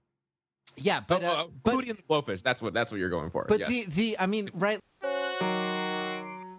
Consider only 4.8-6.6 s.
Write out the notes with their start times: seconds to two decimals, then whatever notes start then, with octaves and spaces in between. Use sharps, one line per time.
5.04 C#4 F#4 C5 C#5 F#6
5.41 D#3 F#3 C6 D6